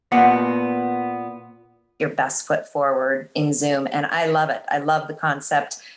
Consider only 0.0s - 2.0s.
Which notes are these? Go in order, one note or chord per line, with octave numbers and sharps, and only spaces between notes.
A#2 B3 F#5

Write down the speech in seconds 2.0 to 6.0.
your best foot forward in Zoom. And I love it. I love the concept.